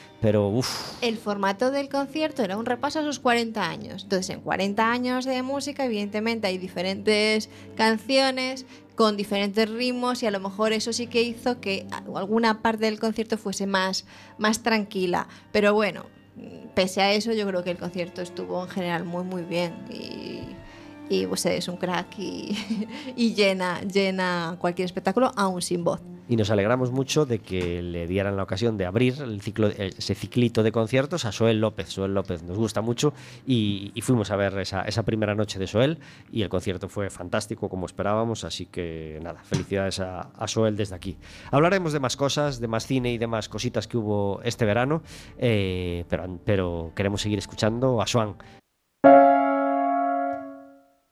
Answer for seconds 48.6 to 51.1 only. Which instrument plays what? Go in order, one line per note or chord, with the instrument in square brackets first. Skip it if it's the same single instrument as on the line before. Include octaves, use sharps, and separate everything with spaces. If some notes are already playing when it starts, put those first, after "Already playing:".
[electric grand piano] C#4 C#5 E5 F5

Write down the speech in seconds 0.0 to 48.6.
Pero uff, El formato del concierto era un repaso a sus 40 años. Entonces, en 40 años de música, evidentemente hay diferentes canciones con diferentes ritmos y a lo mejor eso sí que hizo que alguna parte del concierto fuese más, más tranquila. Pero bueno, pese a eso, yo creo que el concierto estuvo en general muy, muy bien. Y, y pues, es un crack y, y llena, llena cualquier espectáculo, aún sin voz. Y nos alegramos mucho de que le dieran la ocasión de abrir el ciclo, ese ciclito de conciertos a Soel López. Soel López nos gusta mucho y, y fuimos a ver esa, esa primera noche de Soel y el concierto fue fantástico como esperábamos, así que nada, felicidades a, a Soel desde aquí. Hablaremos de más cosas, de más cine y de más cositas que hubo este verano, eh, pero, pero queremos seguir escuchando a Swan.